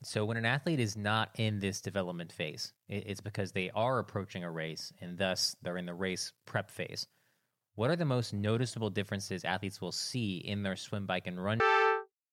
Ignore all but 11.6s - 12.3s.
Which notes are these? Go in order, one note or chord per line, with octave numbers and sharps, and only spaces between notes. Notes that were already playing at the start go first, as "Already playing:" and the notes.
Already playing: G4 A4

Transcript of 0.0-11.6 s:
So when an athlete is not in this development phase, it's because they are approaching a race and thus they're in the race prep phase. What are the most noticeable differences athletes will see in their swim, bike, and run